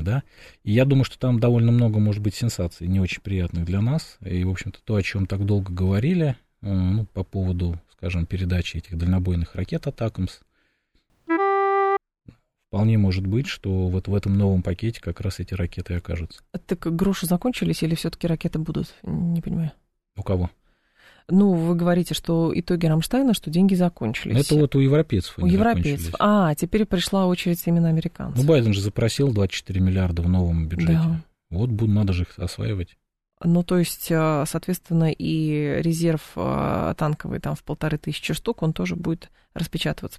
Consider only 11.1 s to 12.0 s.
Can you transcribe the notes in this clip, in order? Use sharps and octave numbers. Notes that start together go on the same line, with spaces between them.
E4
G4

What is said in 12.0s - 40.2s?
вполне может быть, что вот в этом новом пакете как раз эти ракеты и окажутся. Так гроши закончились или все-таки ракеты будут? Не понимаю. У кого? Ну, вы говорите, что итоги Рамштайна, что деньги закончились. Это вот у европейцев. У европейцев. А, теперь пришла очередь именно американцев. Ну, Байден же запросил 24 миллиарда в новом бюджете. Да. Вот надо же их осваивать. Ну, то есть, э, соответственно, и резерв э, танковый там в полторы тысячи штук, он тоже будет распечатываться